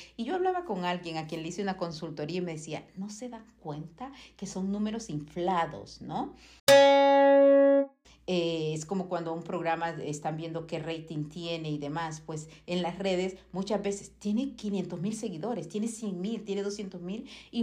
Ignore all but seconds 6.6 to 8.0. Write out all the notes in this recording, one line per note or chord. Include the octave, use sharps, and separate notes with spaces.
C#4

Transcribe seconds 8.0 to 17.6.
Eh, es como cuando un programa están viendo qué rating tiene y demás, pues en las redes muchas veces tiene 500 mil seguidores, tiene 100 mil, tiene 200 mil y